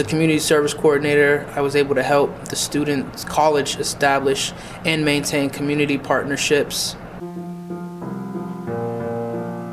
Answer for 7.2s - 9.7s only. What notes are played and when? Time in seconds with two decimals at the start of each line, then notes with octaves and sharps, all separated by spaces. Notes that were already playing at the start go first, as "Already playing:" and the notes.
Already playing: F3
7.36 F3
7.70 F3
8.02 C2
8.35 F3
8.67 A#2
9.00 A#2
9.33 F3